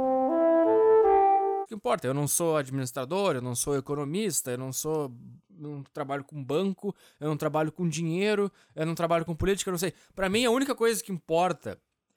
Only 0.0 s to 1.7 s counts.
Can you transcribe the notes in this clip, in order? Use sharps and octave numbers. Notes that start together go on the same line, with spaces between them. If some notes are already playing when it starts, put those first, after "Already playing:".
Already playing: C4
E4
A4
G4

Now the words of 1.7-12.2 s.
que importa. Eu não sou administrador, eu não sou economista, eu não sou. Não trabalho com banco, eu não trabalho com dinheiro, eu não trabalho com política, eu não sei. Para mim a única coisa que importa